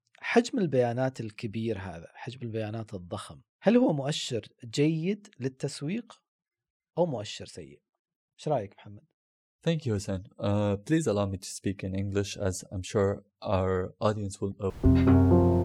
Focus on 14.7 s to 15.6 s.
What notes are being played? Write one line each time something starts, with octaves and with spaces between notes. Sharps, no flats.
F2 C3
F#2 C3
F3